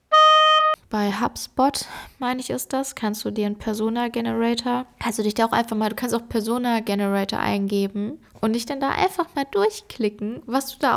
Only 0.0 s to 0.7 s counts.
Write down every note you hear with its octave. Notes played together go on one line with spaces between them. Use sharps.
D#5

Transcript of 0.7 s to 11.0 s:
bei HubSpot, meine ich ist das, kannst du dir einen Persona-Generator, kannst du dich da auch einfach mal, du kannst auch Persona-Generator eingeben und dich dann da einfach mal durchklicken, was du da